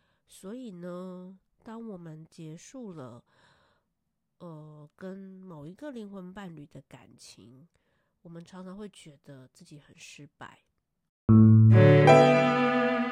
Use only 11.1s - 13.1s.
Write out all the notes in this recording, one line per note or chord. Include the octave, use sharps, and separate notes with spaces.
A2
D3 F#3
B3 B4 E5 G5